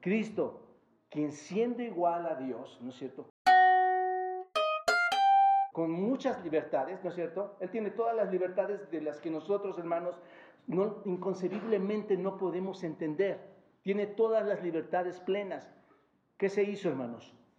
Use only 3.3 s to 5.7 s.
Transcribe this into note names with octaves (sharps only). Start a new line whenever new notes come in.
F#4
D#5
F5
G5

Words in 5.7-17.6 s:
Con muchas libertades, ¿no es cierto? Él tiene todas las libertades de las que nosotros, hermanos, no, inconcebiblemente no podemos entender. Tiene todas las libertades plenas. ¿Qué se hizo, hermanos?